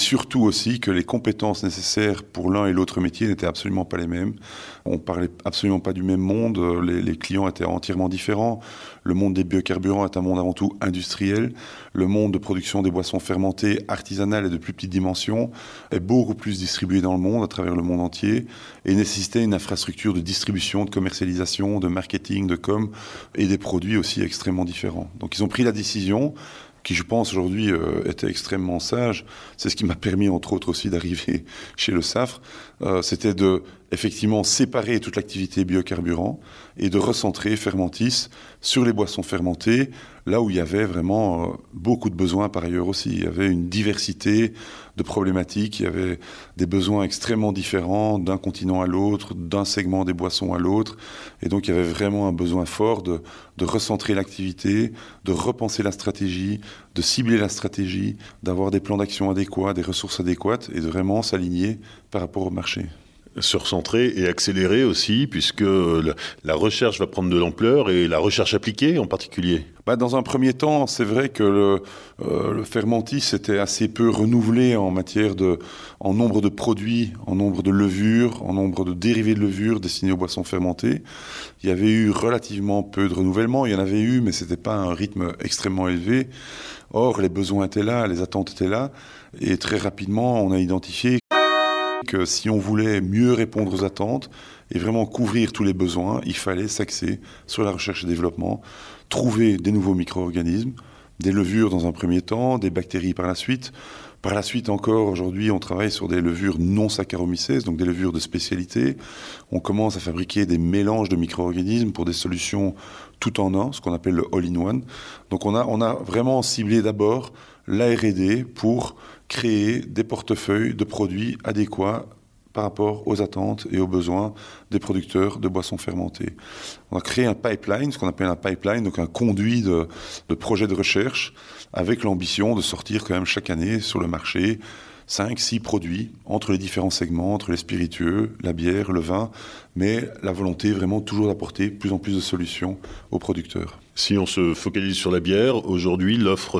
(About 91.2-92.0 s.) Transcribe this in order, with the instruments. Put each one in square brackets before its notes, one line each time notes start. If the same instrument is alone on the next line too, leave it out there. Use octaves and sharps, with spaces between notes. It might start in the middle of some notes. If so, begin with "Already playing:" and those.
[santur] D#4 F#4 F#5 [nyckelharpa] D#5